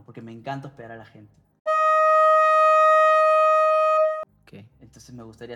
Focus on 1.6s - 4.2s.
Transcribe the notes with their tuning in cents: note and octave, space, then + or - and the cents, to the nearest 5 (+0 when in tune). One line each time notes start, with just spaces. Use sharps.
D#5 +10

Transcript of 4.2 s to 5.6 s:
Okay. Entonces me gustaría